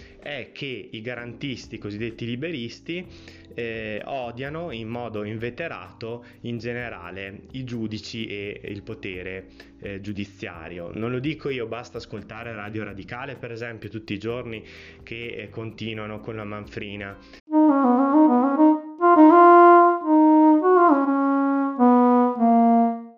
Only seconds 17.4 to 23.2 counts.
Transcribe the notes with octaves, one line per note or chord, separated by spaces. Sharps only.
D#4
C#4
B3
C#4
D#4
B3
C#4
D#4
F4
D#4
F4
D#4
F#4
F4
C#4
C#4
B3
A#3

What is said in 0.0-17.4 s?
è che i garantisti cosiddetti liberisti eh, odiano in modo inveterato in generale i giudici e il potere eh, giudiziario. Non lo dico io, basta ascoltare Radio Radicale per esempio tutti i giorni che eh, continuano con la manfrina